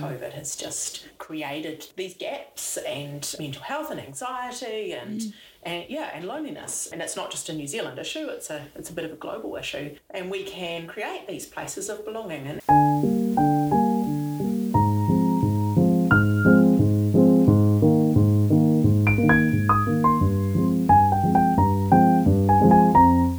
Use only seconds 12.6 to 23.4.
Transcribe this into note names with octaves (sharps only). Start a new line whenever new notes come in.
D3 G#5
G3 A#3
D3 G5
G3 A#3 G#5
D3
G3 A#3
G#2 A#5
F3 G#3 C4
G#2
F3 G#3 C4
G#2 F6
F3 G#3 C4
G#2
F3 G#3 C4
G#2
D#3 A#3
G#2
D#3 A#3
G#2
D7
D#3 A#3
G#6
G#2
D#6
D#3 A#3
C6
G2
F3 G#3 C4
G2 G#5
G5
F3 G#3 C4
G5
G2 A#5
F3 G#3 C4 G5
G2
G#5
F3 G#3 C4
G#5
F2 A#5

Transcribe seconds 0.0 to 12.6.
covid has just created these gaps and mental health and anxiety and mm. and yeah and loneliness and it's not just a new zealand issue it's a it's a bit of a global issue and we can create these places of belonging and